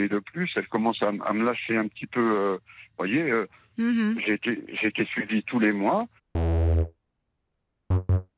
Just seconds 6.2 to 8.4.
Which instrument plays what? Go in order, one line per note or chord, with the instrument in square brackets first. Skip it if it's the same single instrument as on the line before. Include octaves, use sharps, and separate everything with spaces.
[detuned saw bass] E2
F#2
F#2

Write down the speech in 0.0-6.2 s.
Et de plus, elle commence à, me lâcher un petit peu. Vous voyez, euh, Mhm. j'ai été, été suivi tous les mois.